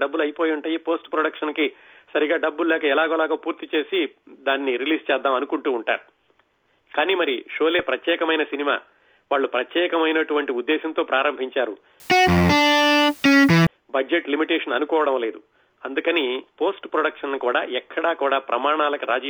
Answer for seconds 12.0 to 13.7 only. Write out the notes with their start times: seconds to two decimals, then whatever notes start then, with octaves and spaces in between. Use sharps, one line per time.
12.11 F#4
12.28 F2
12.49 D4
13.25 C#4
13.50 E3